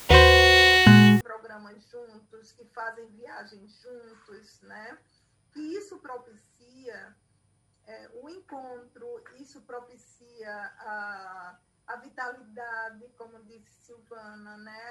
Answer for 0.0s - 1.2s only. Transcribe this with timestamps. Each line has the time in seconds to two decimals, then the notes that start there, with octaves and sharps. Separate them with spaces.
0.10 D#2 F#4 B4 C5
0.87 A#2 G#3 F#6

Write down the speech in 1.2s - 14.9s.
programas juntos, que fazem viagens juntos, né? Que isso propicia é, o encontro, isso propicia a, a vitalidade, como disse Silvana, né?